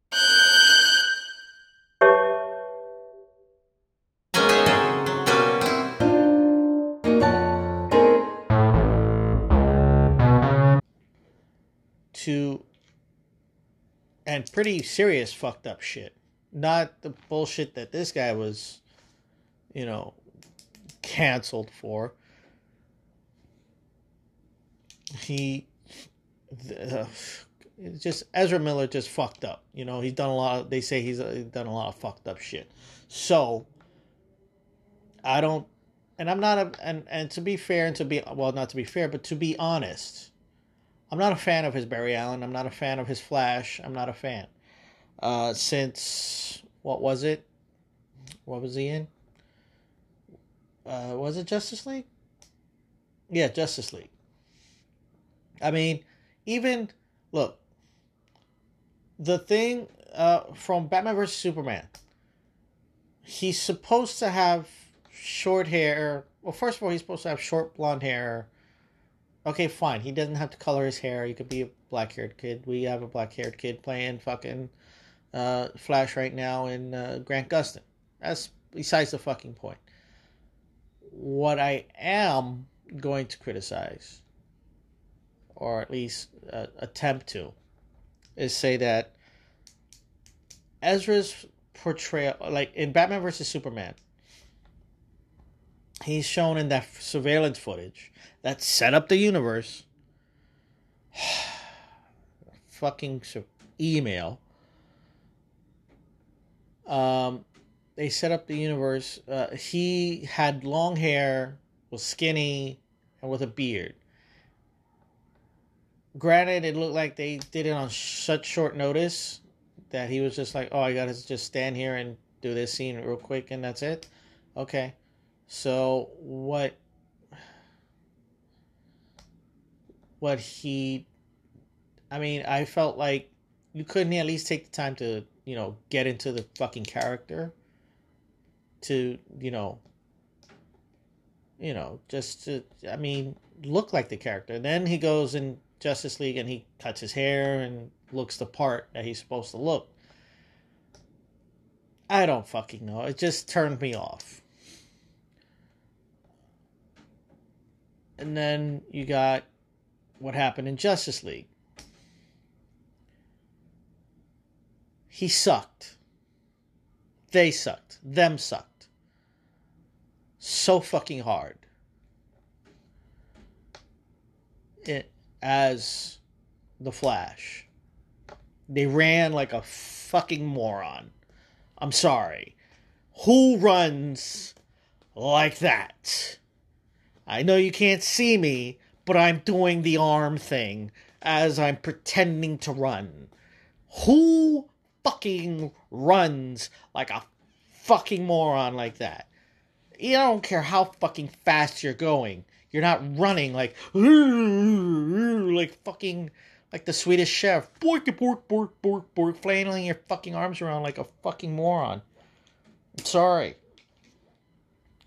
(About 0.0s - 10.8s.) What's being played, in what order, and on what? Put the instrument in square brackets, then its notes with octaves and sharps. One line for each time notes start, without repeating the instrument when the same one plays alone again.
[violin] F#6 G6
[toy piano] G4 B4 C#5 E5 A5 D6
[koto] G#3 A#3 B3 C#4 G#5 A#5
D#4 G#4 C#5 D#5 E5
C#3 F#3 C4 G#4 A4
F#3
B2 G3 A#3 C#4 F#4 B4
C4 E4
[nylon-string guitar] D4 D#4 F4 C5
A#3 D#4 F4 F#4
F2 C#5 F#5 A5
A3 B3 C4 D#4 G#4 A#4
[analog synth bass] A2
A1
C#2
B2
C#3